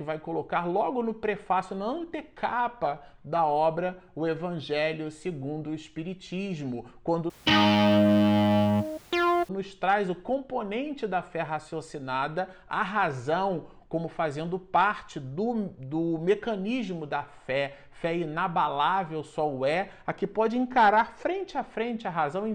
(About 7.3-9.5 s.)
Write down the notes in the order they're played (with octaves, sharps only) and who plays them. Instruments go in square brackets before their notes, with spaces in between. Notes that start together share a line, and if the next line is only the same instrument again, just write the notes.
[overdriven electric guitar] D#2 G#2 [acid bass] D#4
[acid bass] F4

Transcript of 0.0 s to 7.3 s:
vai colocar logo no prefácio, na antecapa da obra O Evangelho segundo o Espiritismo, quando